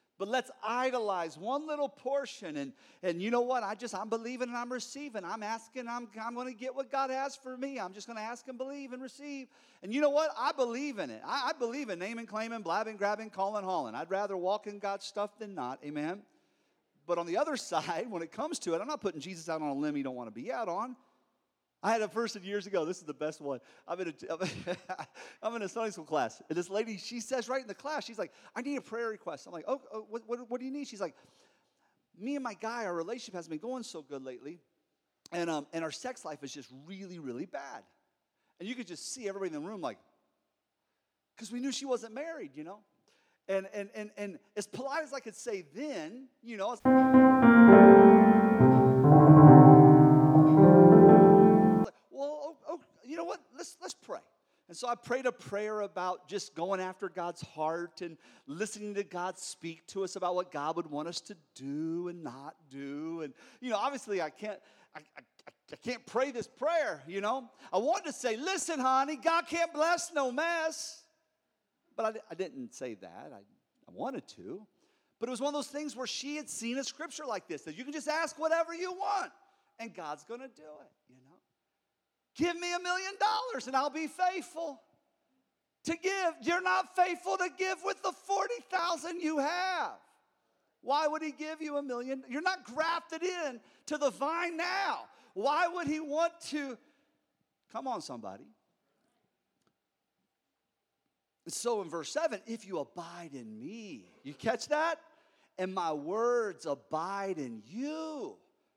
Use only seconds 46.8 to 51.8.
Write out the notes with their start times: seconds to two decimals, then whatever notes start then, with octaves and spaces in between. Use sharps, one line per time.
46.85 C4
47.14 C4
47.42 A#3
47.68 G3
47.72 A3
48.60 C3
49.04 D3
49.12 D#3
49.20 D3
49.27 D#3
49.36 D3
49.47 C3
50.35 D#3
50.57 G3
50.63 F3
50.92 A3
51.01 G3
51.09 A3